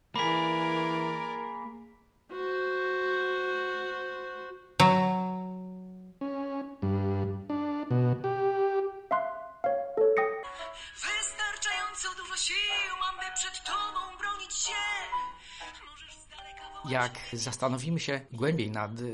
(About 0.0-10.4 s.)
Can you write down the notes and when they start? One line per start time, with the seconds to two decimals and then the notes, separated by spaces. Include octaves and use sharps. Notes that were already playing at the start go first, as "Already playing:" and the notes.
0.16 E3 A#3 G#4 A#4 D5 B5 B6
2.32 F#4 C5
4.80 F#3
6.21 C#4
6.82 G2
7.50 D4
7.91 B2
8.24 G4
9.11 E5 F5 C6 F#6
9.64 C#5 F5
9.97 A4 C#5
10.17 G5 D#6 A#6 C#7